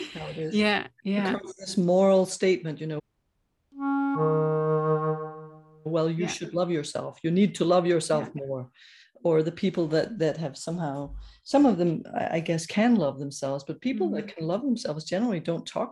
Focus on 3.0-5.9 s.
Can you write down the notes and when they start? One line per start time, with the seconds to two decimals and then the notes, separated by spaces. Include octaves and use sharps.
3.74 C#4
4.16 D#3